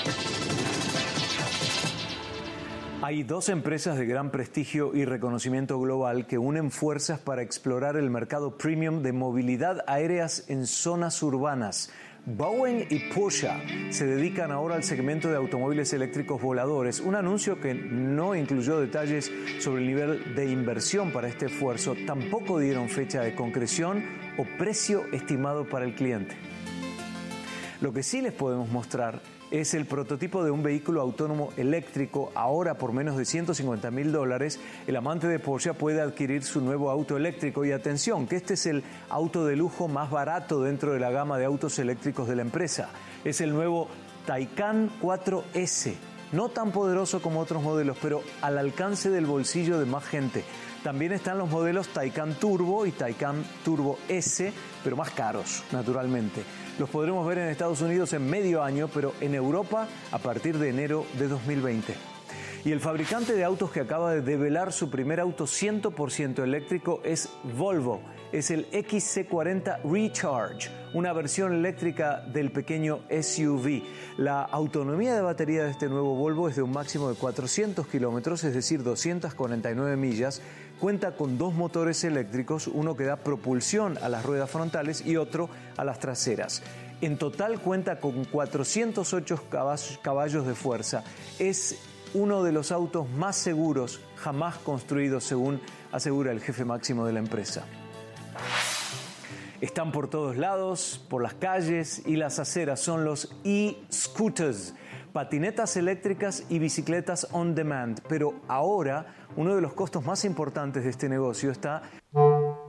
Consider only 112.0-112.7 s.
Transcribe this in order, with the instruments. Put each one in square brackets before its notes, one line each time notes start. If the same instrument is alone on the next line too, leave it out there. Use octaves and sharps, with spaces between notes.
[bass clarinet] D3